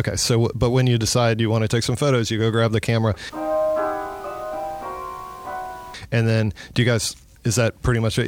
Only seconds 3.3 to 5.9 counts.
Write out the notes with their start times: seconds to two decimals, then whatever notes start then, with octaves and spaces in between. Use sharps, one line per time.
3.32 D#4 C5 F5 G5
3.76 E4 G4 G#4 F#5
4.24 F4 D#5 F#5 E6
4.52 E4 G5
4.81 F#4 A#4 C5 F5
5.45 E5 F#5 B5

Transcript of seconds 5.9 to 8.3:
and then do you guys? Is that pretty much it?